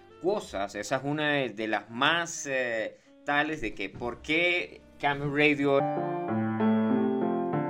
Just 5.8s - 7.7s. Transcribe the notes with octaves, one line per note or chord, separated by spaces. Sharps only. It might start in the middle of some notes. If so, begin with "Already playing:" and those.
Already playing: D3 D5 G5
F3
A2
A3
C3
F3
D3